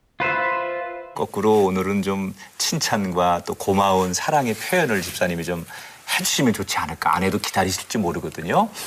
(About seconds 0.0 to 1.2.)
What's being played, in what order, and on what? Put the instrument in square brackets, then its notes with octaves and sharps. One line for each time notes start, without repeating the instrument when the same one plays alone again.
[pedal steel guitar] F4 B4 C5 E5